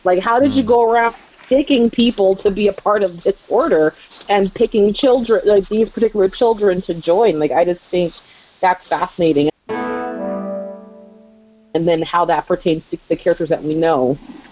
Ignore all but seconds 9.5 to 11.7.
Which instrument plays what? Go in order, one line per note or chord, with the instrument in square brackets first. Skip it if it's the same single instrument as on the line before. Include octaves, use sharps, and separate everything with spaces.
[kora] A3 E4 A4 [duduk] B3
[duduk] G3